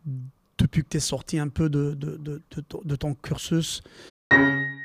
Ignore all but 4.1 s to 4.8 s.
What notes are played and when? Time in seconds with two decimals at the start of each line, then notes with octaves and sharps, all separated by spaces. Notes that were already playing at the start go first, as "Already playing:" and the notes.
4.31 C#3 A#6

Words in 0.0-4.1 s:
depuis que tu es sorti un peu de, de, de, de ton cursus